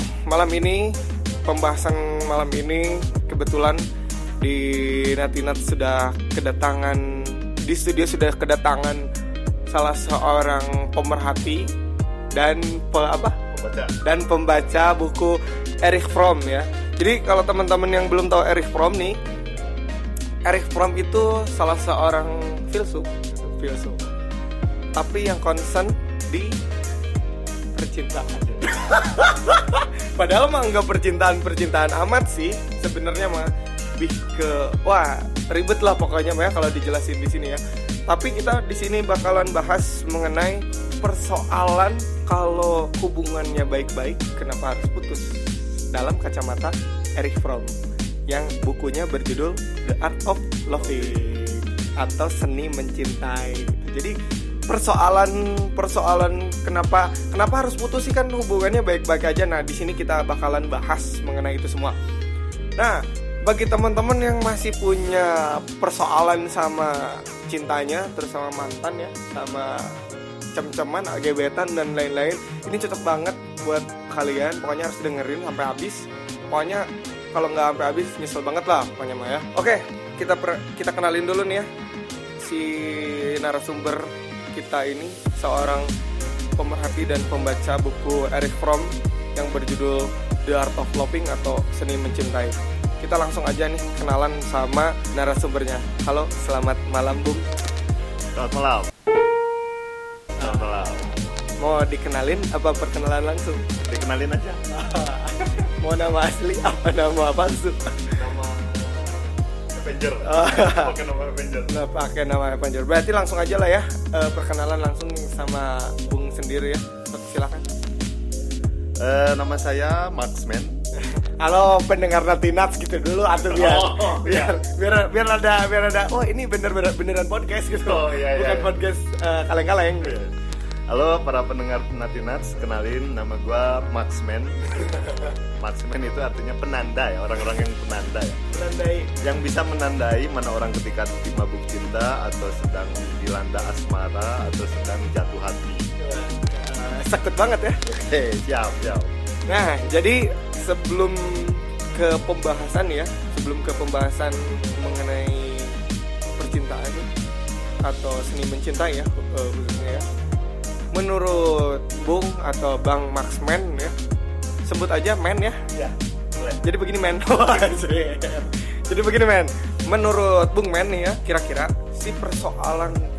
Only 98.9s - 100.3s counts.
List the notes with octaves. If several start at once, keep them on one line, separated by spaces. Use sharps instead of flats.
A4
A#4